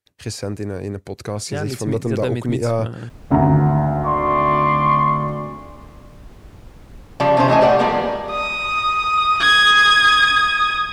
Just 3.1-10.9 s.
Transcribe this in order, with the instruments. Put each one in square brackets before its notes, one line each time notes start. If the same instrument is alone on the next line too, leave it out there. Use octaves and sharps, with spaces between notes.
[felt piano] G#1 D2 A#5
[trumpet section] D5 C6 C#6
[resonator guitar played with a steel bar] C#3 F3 G3 D5
C3 E3 C#4 D#4 C5
E3 A3 D#5 G#5
A2 G3 D5 F#5 G5
F3 G3 G#3 A#3 B3 D5
[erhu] D#6
[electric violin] G#6